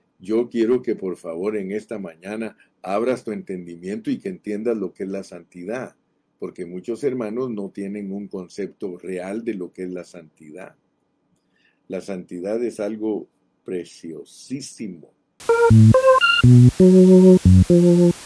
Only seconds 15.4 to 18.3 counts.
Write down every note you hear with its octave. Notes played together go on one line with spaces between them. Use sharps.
A#4
A2
C5
F6
B2
F#3
F#2
F3